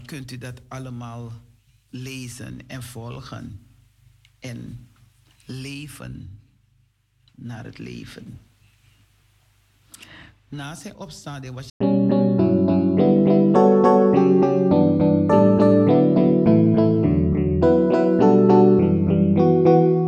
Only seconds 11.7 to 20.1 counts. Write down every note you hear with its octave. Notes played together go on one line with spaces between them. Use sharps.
B2 G3 C#4
B2 G3 C#4
G2 F#3 C#4 E4
G2 F#3 C#4 E4
D3 G3 B3 E4
D3 G3 B3 E4
G3 B3 F#4 A4 C#5
G3 B3 F#4 A4 C#5
C#3 F#3 C#4 G4
C#3 F#3 C#4 G4
G2 E3 B3 D4
G2 E3 B3 D4
A2 G3 D4 A4 D5
A2 G3 D4 A4 D5
D3 F#3 B3 E4
D3 F#3 B3 E4
A2 E3 A3 E4
A2 E3 A3 E4
E2 D3 F#3
E2 D3 F#3
F#3 B3 E4 B4
F#3 B3 E4 B4
B2 G3 D4 F#4 A4
B2 G3 D4 F#4 A4
F#2 E3 G3
F#2 E3 G3
E3 B3 F#4
E3 B3 F#4